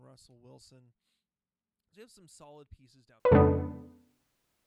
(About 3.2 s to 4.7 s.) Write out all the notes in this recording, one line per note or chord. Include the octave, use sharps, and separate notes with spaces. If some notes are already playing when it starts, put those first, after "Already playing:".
B4
F2 C#3 G#3 B3 D4 A4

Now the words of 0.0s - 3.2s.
Russell Wilson. So you have some solid pieces down